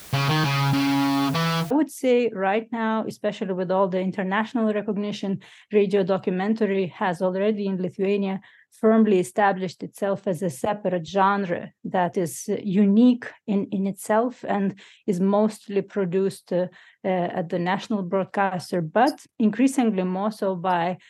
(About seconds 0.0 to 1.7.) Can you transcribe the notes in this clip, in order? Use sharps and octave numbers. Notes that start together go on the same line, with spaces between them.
C#3
D#3
C#3
C#3
E3